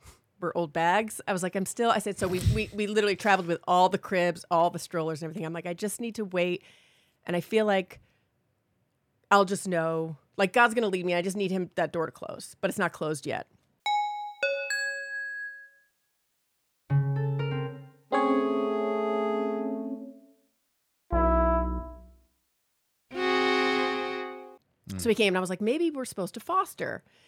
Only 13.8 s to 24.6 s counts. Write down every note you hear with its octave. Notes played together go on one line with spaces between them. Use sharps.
G#5
C#5
G#6
C#3
A4
A#4
C4
A3 C4 C#4 G#4 C#5
B1 E4
C4 F#4 G#4